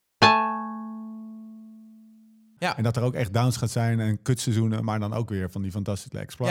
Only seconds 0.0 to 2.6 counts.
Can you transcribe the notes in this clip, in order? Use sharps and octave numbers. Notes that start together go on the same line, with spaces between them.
A3 G#5 A5